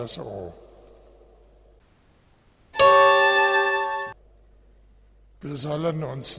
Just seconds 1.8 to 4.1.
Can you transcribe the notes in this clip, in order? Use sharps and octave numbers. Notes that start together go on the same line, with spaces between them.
G4 C#5 A5